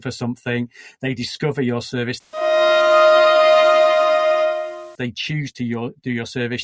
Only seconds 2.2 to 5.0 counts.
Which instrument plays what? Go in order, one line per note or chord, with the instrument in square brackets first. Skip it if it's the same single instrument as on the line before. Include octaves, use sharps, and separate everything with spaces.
[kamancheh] F4 D#5